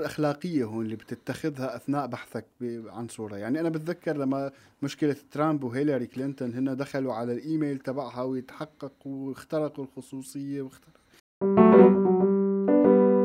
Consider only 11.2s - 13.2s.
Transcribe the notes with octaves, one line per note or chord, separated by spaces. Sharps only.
G3
F#3 A3
G3 B3
F#3
G3
G3
F#3
G3
B3 D4
G3 B3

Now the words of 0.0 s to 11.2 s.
الأخلاقية هون اللي بتتخذها أثناء بحثك عن صورة؟ يعني أنا بتذكر لما مشكلة ترامب وهيلاري كلينتون هن دخلوا على الإيميل تبعها ويتحققوا واخترقوا الخصوصية واخترق